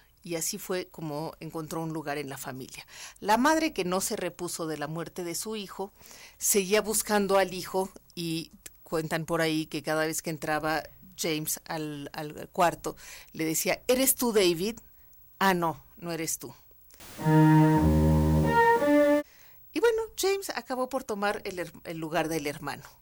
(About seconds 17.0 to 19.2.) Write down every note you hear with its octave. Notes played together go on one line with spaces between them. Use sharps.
D#3
D#2
A#4
D4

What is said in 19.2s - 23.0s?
Y bueno, James acabó por tomar el, el lugar del hermano,